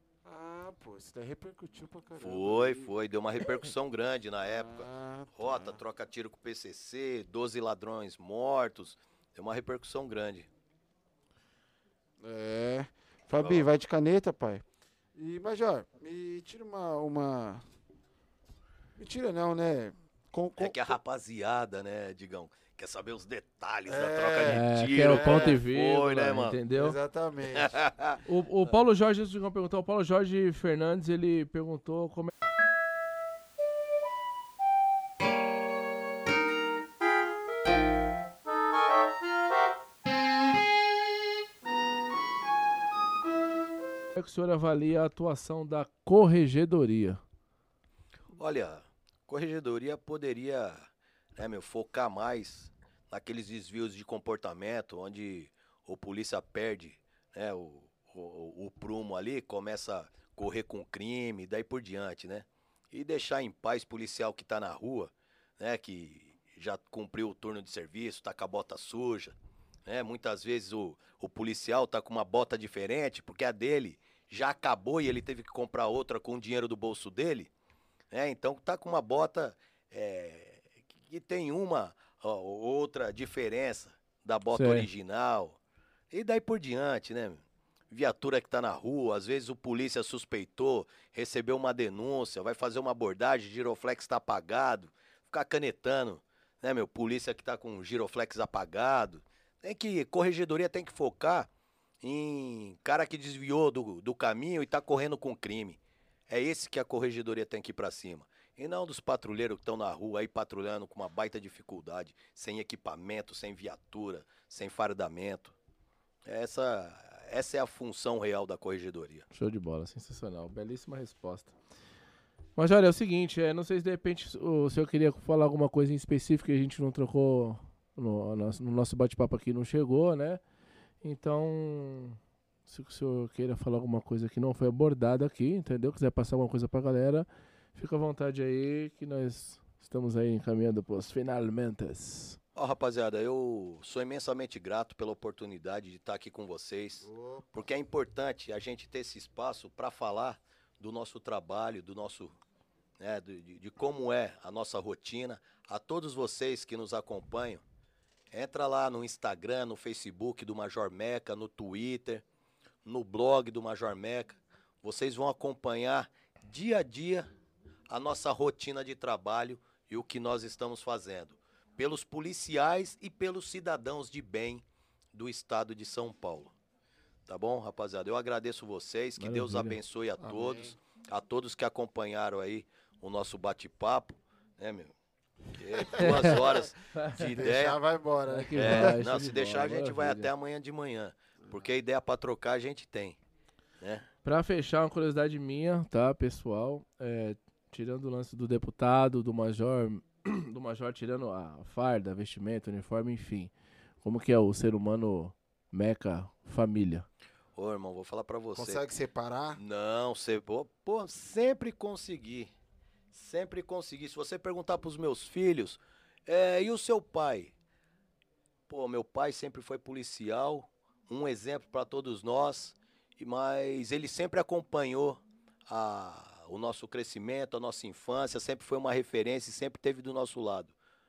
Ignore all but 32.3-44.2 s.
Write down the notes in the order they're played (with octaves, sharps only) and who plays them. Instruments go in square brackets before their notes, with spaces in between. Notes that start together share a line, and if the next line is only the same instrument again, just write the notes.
[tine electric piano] E5
[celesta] G#6
[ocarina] D5
B5
G5
[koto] G3 A#3 [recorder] C#5
[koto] D#4 A#4
[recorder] A#5
[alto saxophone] F4 [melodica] G#4 G5 B5
[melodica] G#4
[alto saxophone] A#4 [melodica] E5
[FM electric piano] A1 D#4 [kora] F3 G5
[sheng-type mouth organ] D#4 A4
A4 A#4 D#5 G#5 C#6
D#4 A4 C#5 E5 G5
A#5
F4 F5 A#5 F6
F#4 G4 A#4 C5 E5 A#5
[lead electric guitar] C4 [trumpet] G#5
[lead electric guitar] G#4
[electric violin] B3 A#5
B5 C#6
G#5
D#6
E4 E5
C5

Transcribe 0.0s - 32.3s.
Ah, pô, isso daí repercutiu pra caramba. Foi, foi. Deu uma repercussão grande na época. Ah, tá. Rota, troca tiro com o PCC, 12 ladrões mortos. Deu uma repercussão grande. É. Fabi, Ó. vai de caneta, pai. E, Major, me tira uma. uma... Me tira não, né? Com, com, É que a rapaziada, né, Digão, quer saber os detalhes da É, troca de É, tiro. que é o ponto né? e vírgula, Foi, né, mano? entendeu? Exatamente. O, o Paulo Jorge, antes de eu perguntar, o Paulo Jorge Fernandes, ele perguntou como